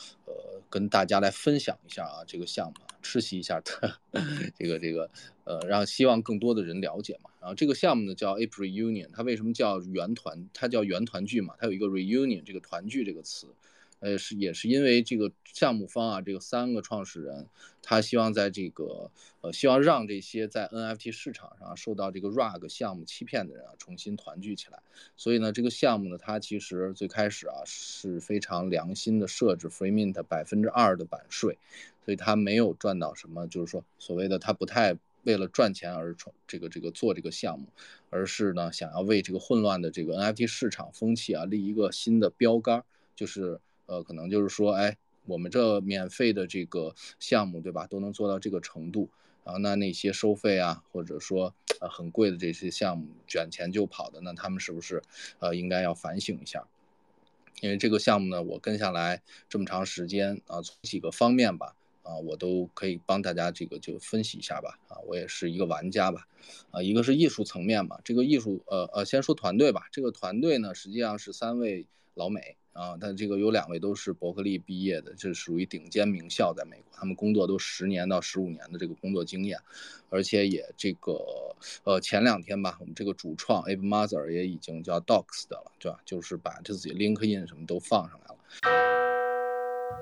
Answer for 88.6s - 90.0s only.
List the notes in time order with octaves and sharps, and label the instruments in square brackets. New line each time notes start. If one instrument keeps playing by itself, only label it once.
[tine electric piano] B4 F#5 D6 E6 G6 A#6